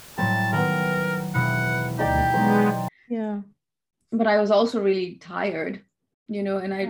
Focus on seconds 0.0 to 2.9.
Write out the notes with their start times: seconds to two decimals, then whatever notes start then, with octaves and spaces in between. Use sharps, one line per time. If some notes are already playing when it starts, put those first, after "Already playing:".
0.18 A2 F#3 G3 C4 A5
0.53 D#3 B3 A#4 A#5 B5
1.34 E1 B2 E4 F#5
1.99 D2 D#4 G4 D5 G5
2.34 F#3 G#3 B3 D#4 C5